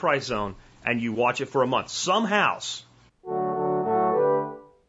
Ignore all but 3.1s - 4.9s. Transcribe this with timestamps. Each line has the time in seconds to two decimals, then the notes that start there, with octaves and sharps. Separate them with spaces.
3.26 D3 F#3 A3 F#4 A4
3.54 D3 F#3 A3 F#4 A4
3.83 A2 F#3 A3 F#4 A4
4.12 D3 A3 G4 B4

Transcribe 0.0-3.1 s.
price zone, and you watch it for a month. Some house